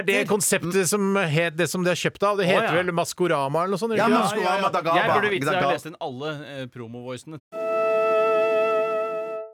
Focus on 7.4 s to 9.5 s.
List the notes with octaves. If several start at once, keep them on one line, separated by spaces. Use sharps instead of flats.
A4 E5